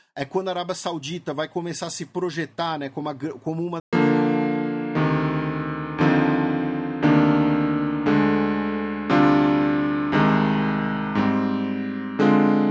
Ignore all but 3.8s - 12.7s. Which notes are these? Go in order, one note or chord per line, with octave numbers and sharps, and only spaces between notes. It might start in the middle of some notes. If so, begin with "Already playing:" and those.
D3 F3 A#3
D2 C3 D#3
D#2 D3 F3 C4 D#4
D2 C3 D#3 A#3 D4
D2 D3 G#3
D2 C3 G3 D4 F4
C2 C3 D#3 G#3
G#2 G3 C4
D3 G#3 C4 F4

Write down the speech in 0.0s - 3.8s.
É quando a Arábia Saudita vai começar a se projetar, né, como, a, como uma